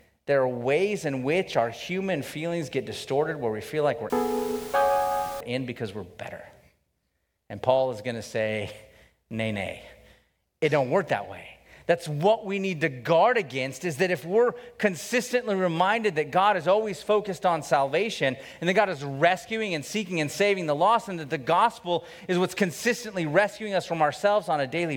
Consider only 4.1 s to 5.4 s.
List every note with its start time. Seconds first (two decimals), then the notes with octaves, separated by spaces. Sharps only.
4.12 B3 G#4 A4
4.74 C#5 F#5 G#5 D6 D#6 G6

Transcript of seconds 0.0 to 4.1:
there are ways in which our human feelings get distorted where we feel like we're